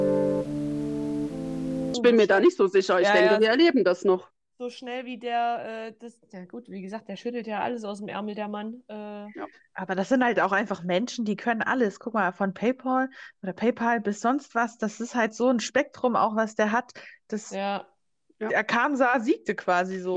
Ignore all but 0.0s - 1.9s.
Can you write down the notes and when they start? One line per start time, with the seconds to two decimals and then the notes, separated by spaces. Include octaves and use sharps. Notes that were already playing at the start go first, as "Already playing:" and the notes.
Already playing: D3 G3 D4 A4 C5
0.43 D3 A3 D4
1.29 E3 A3 C4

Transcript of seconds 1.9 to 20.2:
ich bin mir da nicht so sicher. Ich Ja, denke, ja. wir erleben das noch. so schnell wie der, äh, das, ja gut, wie gesagt, der schüttelt ja alles aus dem Ärmel, der Mann. Äh, Aber das sind halt auch einfach Menschen, die können alles. Guck mal, von PayPal oder PayPal bis sonst was. Das ist halt so ein Spektrum auch, was der hat. Das, ja. Er kam, sah, siegte quasi so.